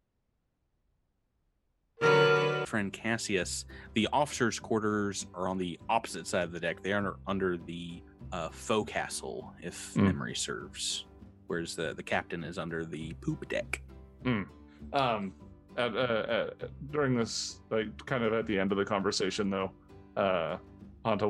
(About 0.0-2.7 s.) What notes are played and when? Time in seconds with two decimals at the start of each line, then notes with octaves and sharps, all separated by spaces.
2.00 D3 F#3 A#4 B4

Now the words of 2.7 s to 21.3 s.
friend Cassius, the officers' quarters are on the opposite side of the deck. They are under, the uh, forecastle, if Mm. memory serves. Whereas the, the captain is under the poop deck. Um, at, uh, at, during this, like, kind of at the end of the conversation, though, uh, Honto